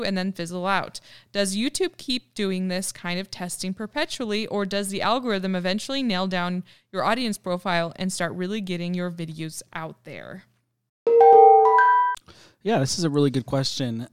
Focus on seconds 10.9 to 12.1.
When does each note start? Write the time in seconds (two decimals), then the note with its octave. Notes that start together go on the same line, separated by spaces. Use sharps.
11.07 A#4
11.21 G5
11.33 A4
11.65 B5
11.78 G6